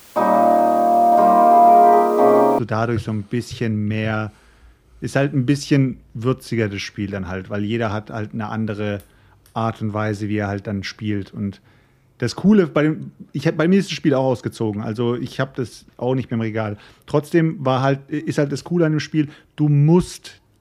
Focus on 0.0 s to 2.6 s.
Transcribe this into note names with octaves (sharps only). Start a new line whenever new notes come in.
A#2 G3 A#3 C#4 D#4
D#4
D#3 G3 A#3 F4
G#4
A#4
G4
G#4
C3 D#3 A#3 C#4 G4
G4